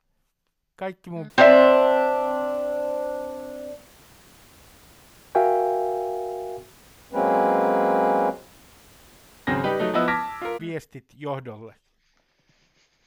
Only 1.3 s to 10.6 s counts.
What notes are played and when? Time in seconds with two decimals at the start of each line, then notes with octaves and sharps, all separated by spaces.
1.38 C4 D4 E5
5.35 F#4 A#4 E5 F5 G5 G#5
7.13 F#3 G#3 A#3 C4 C#4 B4
9.47 G#1 C#3 F#3 C4 G#5 A#6
9.64 G3 D#4 G4 B4
9.79 F#3 A3 D#4
9.94 F3 B3 E4 D#5 E6
10.08 A5 D6 F6 G#6 A#6 B6
10.41 F4 A#4